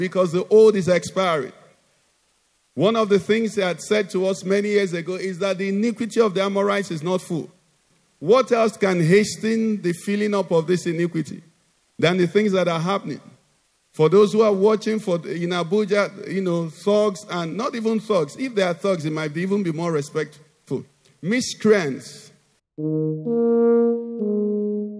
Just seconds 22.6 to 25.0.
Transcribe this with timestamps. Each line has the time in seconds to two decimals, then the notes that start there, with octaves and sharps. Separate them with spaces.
22.79 D#3
23.26 A#3
24.20 G#3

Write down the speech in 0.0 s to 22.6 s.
because the old is expiring. One of the things he had said to us many years ago is that the iniquity of the Amorites is not full. What else can hasten the filling up of this iniquity than the things that are happening? For those who are watching for in Abuja, you know, thugs and not even thugs. If they are thugs, it might even be more respectful. Miscreants,